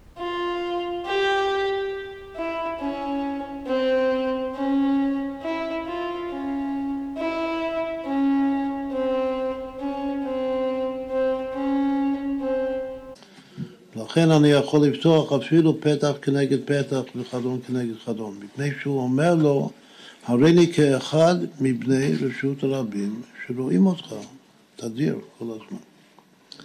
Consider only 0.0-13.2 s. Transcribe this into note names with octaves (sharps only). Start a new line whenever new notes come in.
F4
G4
E4
C#4
C4
C#4
E4
F4
C#4
E4
C#4
C4
C#4
C4
C4
C#4
C4